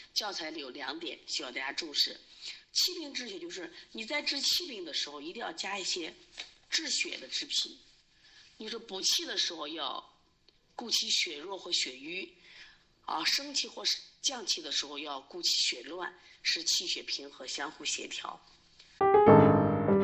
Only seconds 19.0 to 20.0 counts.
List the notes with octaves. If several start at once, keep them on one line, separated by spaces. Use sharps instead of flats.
G4
G#4
A1 G2 D#3 G#3 A4
G3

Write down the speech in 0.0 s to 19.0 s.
教材里有两点需要大家重视。气病治血就是你在治气病的时候，一定要加一些治血的制品。你说补气的时候要固其血弱或血瘀，啊，升气或是降气的时候要固其血乱，使气血平和相互协调。